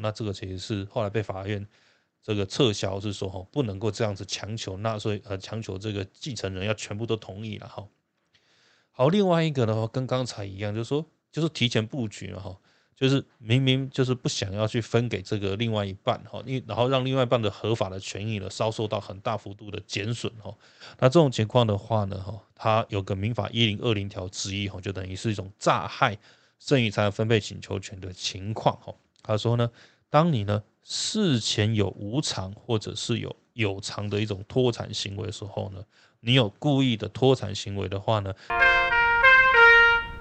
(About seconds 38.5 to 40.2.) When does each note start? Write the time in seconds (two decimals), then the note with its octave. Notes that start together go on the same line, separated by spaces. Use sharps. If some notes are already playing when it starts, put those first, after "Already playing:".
Already playing: A#3 F4
38.61 C5
38.91 A#4
39.23 C5
39.54 A#4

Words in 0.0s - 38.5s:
那这个其实是后来被法院这个撤销，是说哈不能够这样子强求纳税，呃强求这个继承人要全部都同意了哈。好，另外一个呢，跟刚才一样，就是说就是提前布局了哈。就是明明就是不想要去分给这个另外一半哈，因然后让另外一半的合法的权益呢遭受到很大幅度的减损哈，那这种情况的话呢哈，它有个民法一零二零条之一哈，就等于是一种诈害剩余财产分配请求权的情况哈。他说呢，当你呢事前有无偿或者是有有偿的一种脱产行为的时候呢，你有故意的脱产行为的话呢，